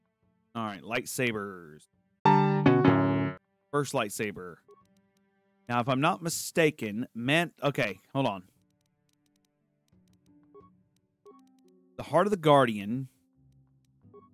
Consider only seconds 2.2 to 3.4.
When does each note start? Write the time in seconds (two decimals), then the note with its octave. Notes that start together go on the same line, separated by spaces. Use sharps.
2.25 D3 G3 A5 A#5
2.66 B2 C#4 F#4
2.84 F#2 A2 C#4